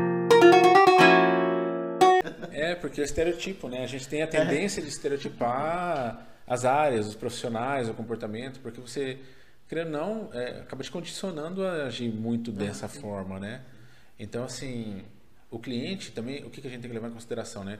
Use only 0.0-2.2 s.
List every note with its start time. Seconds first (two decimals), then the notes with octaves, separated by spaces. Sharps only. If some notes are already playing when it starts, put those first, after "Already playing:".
Already playing: C3 F3 A#3
0.31 A#4
0.41 F4
0.52 F#4
0.64 F#4
0.75 G4
0.87 F#4
0.98 F3 A#3 C#4 E4
2.01 F#4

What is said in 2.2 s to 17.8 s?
é, porque é estereotipo, né? A gente tem a tendência de estereotipar as áreas, os profissionais, o comportamento, porque você querendo não, é, acaba te condicionando a agir muito dessa forma, né? Então, assim, o cliente também, o que, que a gente tem que levar em consideração, né?